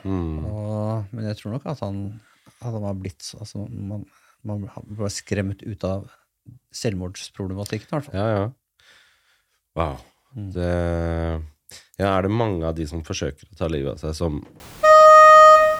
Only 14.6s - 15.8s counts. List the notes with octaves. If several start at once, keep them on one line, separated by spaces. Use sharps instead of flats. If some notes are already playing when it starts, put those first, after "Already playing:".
D#5